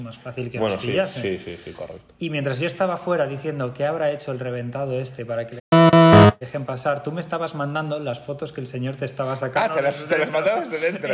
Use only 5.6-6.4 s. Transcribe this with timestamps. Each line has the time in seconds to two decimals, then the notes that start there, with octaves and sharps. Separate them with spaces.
5.72 E3
5.93 E3
6.13 G#2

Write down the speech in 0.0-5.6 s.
más fácil que bueno, nos sí, pillasen. sí, sí, sí, correcto. Y mientras yo estaba fuera diciendo que habrá hecho el reventado este para que le